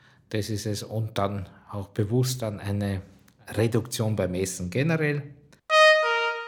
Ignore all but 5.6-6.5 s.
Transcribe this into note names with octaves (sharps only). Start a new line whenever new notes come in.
D#5
A#4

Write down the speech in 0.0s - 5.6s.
das ist es. Und dann auch bewusst dann eine Reduktion beim Essen generell